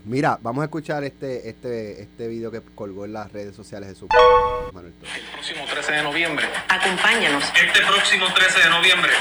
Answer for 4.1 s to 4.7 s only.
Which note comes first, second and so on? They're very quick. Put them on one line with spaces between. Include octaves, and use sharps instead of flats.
A5 B4 D#5 C#6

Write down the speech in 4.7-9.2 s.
Manuel Torres. El próximo 13 de noviembre. Acompáñanos. Este próximo 13 de noviembre.